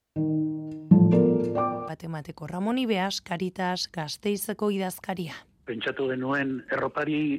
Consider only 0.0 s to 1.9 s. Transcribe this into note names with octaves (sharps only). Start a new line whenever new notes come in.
D#3
A2 F3
B3 F4 A4 A#4 D5
D5 G5 D6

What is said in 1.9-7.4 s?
bat emateko Ramoni Beas Karitas Gazteizeko idazkaria. Pentsatu genuen erropari